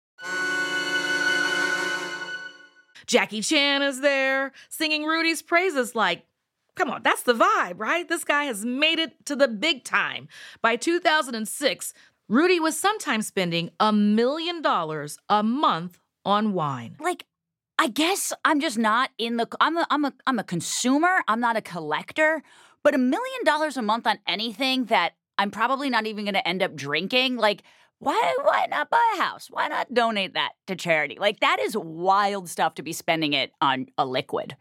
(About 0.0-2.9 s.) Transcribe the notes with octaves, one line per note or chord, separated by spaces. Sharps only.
D3 F3 F#3 F#6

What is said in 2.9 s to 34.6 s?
Jackie Chan is there, singing Rudy's praises like, Come on, that's the vibe, right? This guy has made it to the big time. By 2006, Rudy was sometimes spending a million dollars a month on wine. Like, I guess I'm just not in the. I'm a. I'm a. I'm a consumer. I'm not a collector. But a million dollars a month on anything that I'm probably not even going to end up drinking. Like, why? Why not buy a house? Why not donate that to charity? Like, that is wild stuff to be spending it on a liquid.